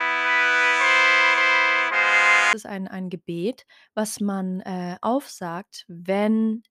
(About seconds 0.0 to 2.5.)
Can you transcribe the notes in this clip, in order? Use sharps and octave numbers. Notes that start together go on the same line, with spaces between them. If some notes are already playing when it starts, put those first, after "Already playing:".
Already playing: B3 E4
B4
C5
C5
G#3 B3 F4 C5